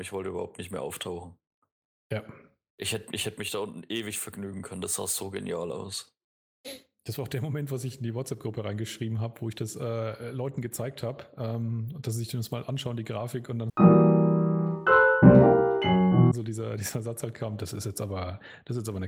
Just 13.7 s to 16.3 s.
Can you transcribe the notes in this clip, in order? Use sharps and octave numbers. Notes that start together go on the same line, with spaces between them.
E3 G3 A#3 F#4 D#6
A4 C5 B5 C6 E6 F#6
C#2 C3 G3 A#3 C4
E4 G4 A#4 F5 A#5
F#2 G#5 C7 F#7
B2 E3